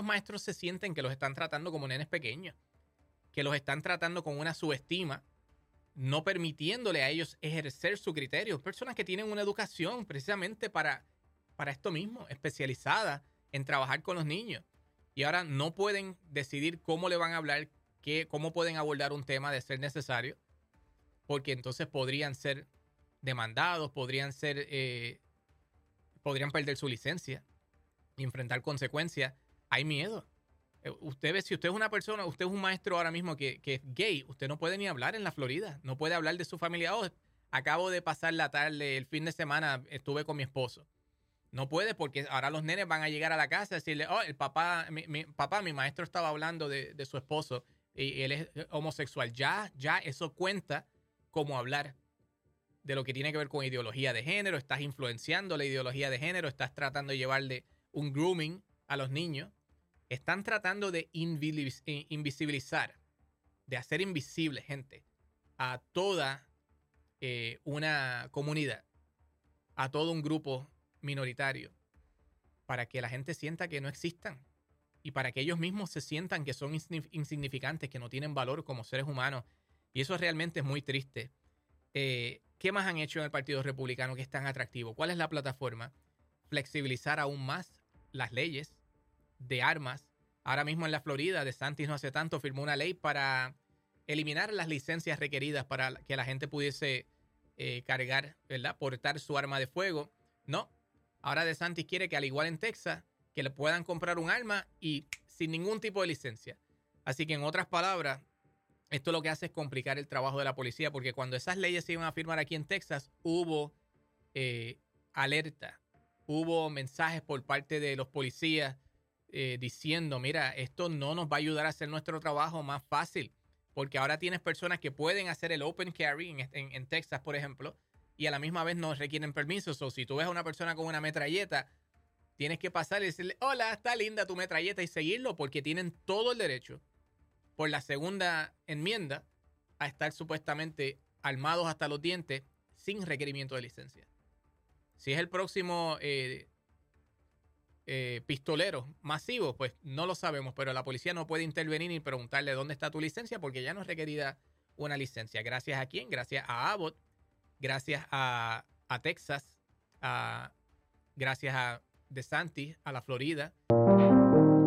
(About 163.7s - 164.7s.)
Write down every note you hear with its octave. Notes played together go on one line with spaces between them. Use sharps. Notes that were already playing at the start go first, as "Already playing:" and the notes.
Already playing: A#2
G3
C4
D#3